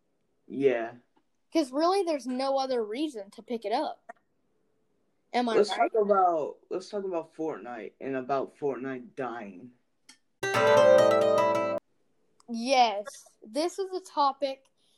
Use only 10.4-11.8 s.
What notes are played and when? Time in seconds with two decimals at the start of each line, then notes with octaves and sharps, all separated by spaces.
10.43 G4
10.54 A2 G3 C4 A4
10.67 B4
10.77 C5
10.98 D#5
11.11 E5
11.21 D#5
11.38 E4
11.55 E4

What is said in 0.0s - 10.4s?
Yeah. Because really, there's no other reason to pick it up. Am I Let's right? talk about let's talk about Fortnite and about Fortnite dying.